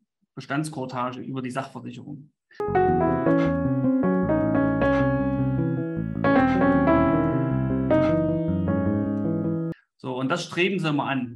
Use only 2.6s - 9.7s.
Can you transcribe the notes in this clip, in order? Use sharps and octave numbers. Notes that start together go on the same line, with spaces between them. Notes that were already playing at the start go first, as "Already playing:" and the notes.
Already playing: G#4
F#1
F#4
E2
E4
C3
E3 C#4
E2
C3
C4
F#3 C#4
A1
D#4
A1
C#4
A1
C2 C#4
C3
C2
C3
E3
E3
A1
A1
C#4
E1 C4
F#3
C#4
D#2
E4
E1
D#3
C3
C2
C3
F#1 D#4
E3
E3
F#2
G#2 C#4
G#2
G#2
E3
E3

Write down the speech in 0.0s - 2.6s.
Bestandskortage über die Sachversicherung.